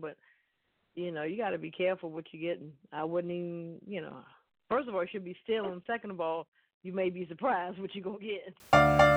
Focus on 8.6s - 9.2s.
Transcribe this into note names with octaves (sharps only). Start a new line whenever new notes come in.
D2 D5 F5
D5 F5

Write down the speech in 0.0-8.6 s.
But you know, you got to be careful what you're getting. I wouldn't even, you know. First of all, you should be stealing. Second of all, you may be surprised what you're gonna get.